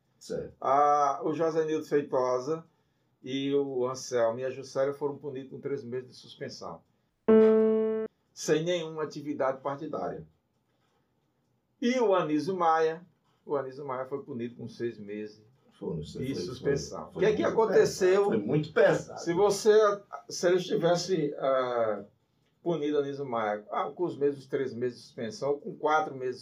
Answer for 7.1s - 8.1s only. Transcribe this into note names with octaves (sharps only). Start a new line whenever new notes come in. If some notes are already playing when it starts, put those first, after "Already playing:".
A3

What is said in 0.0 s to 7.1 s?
Certo. Ah, o José Nildo Feitosa e o Anselmo e a Juscelia foram punidos com três meses de suspensão,